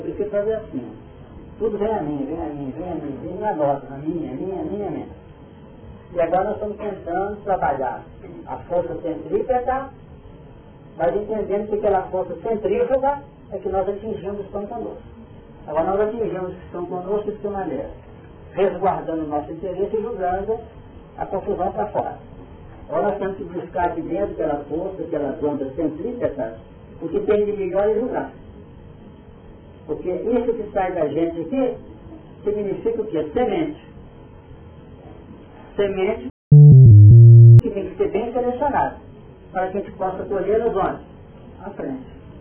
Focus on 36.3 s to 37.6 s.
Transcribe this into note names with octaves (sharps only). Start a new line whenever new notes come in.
D3
C3
A#2
G#2
A#2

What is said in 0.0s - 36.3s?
preciso fazer assim. Tudo vem a mim, vem a mim, vem a mim, vem a nota, a minha, a minha, a minha, a minha. E agora nós estamos tentando trabalhar a força centrípeta, mas entendendo que aquela força centrífuga é que nós atingimos que estão conosco. Agora nós atingimos que estão conosco de que maneira? Resguardando o nosso interesse e julgando a confusão para fora. Agora nós temos que buscar aqui dentro pela força, pelas ondas centrípetas, o que tem de melhor e julgar. Porque isso que sai da gente aqui significa o quê? Semente semente